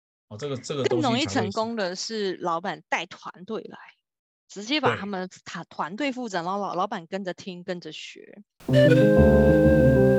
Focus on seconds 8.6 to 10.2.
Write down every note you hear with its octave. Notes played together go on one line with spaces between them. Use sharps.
C3
D5
D#3 B4
C5
G#3
D2
G#3
D#3
D2
C3
G3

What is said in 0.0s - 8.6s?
哦，这个这个更容易成功的是老板带团队来，直接把他们团团队负责，然后老老板跟着听跟着学。